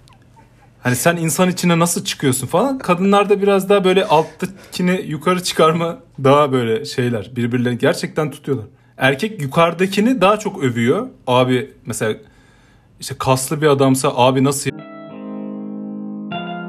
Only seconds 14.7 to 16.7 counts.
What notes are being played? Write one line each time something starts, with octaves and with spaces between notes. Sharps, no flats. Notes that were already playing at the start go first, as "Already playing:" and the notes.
Already playing: D#3 G#3 C#4
E5
D#3 G#3 C4
F3 G#3 B3 F5
F5